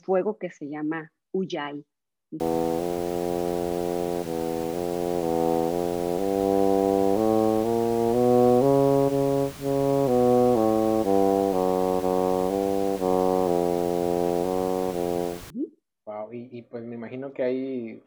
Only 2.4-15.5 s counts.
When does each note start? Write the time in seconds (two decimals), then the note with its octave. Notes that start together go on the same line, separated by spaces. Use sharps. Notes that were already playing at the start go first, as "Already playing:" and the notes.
Already playing: E2
2.79 F2
4.24 E2
4.73 F2
5.22 E2
5.70 F2
6.18 G2
7.16 A2
7.64 A#2
8.13 B2
8.62 C#3
9.10 C#3
9.59 C#3
10.07 B2
10.56 A2
11.04 G2
11.53 F#2
12.01 F#2
12.50 G2
12.98 F#2
13.47 F2
14.44 F#2
14.93 F2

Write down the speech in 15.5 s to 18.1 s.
Wow, y, pues me imagino que ahí